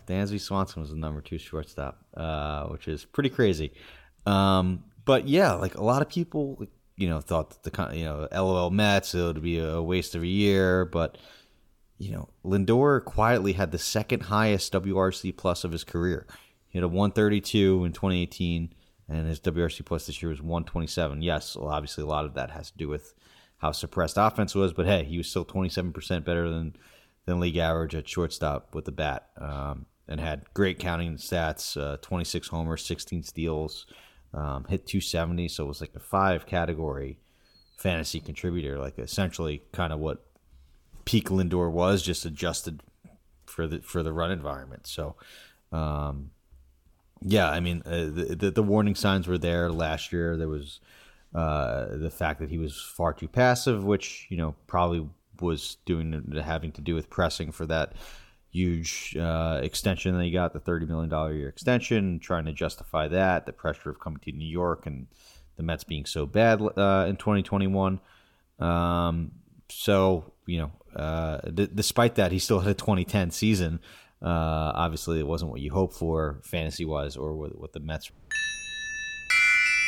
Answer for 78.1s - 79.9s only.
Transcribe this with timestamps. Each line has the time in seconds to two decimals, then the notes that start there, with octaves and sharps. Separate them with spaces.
78.31 A6 E7
79.30 E6 F#6 B6 C7 D7
79.66 D7 E7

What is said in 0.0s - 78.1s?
Dansby Swanson was the number two shortstop, uh, which is pretty crazy. Um, but yeah, like a lot of people, you know, thought that the you know, LOL Mets it would be a waste of a year, but you know, Lindor quietly had the second highest WRC plus of his career. Had a 132 in 2018, and his WRC plus this year was 127. Yes, well, obviously a lot of that has to do with how suppressed offense was, but hey, he was still 27% better than than league average at shortstop with the bat, um, and had great counting stats: uh, 26 homers, 16 steals, um, hit 270. So it was like a five category fantasy contributor, like essentially kind of what peak Lindor was, just adjusted for the for the run environment. So, um, yeah, I mean, uh, the, the, the warning signs were there last year. There was uh, the fact that he was far too passive, which you know probably was doing having to do with pressing for that huge uh, extension that he got, the thirty million dollar year extension, trying to justify that, the pressure of coming to New York and the Mets being so bad uh, in twenty twenty one. Um, so you know, uh, d- despite that, he still had a 2010 season. Uh, obviously, it wasn't what you hoped for fantasy wise or what, what, the Mets